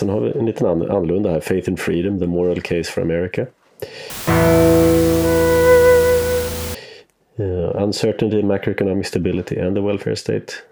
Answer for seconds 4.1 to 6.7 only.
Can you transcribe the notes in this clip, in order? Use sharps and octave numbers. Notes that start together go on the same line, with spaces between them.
A1 E2
B4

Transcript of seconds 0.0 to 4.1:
Sen har vi en liten annorlunda här. Faith and freedom, the moral case for America.